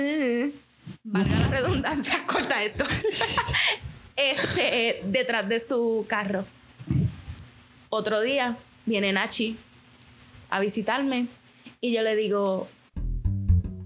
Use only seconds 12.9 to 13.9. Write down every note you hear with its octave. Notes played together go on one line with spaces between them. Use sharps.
E1
G2
F2
F#2